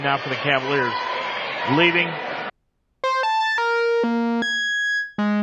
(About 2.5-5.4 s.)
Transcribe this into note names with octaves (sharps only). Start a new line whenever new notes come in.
C5
A5
A#4
A#3
G#6
G#3